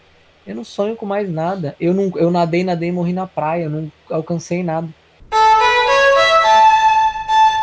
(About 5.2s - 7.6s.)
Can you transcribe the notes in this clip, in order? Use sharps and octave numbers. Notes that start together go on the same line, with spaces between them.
A4
B4
C#5
E5
A5
A5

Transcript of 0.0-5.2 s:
Eu não sonho com mais nada. Eu não eu nadei, nadei e morri na praia, eu não alcancei nada.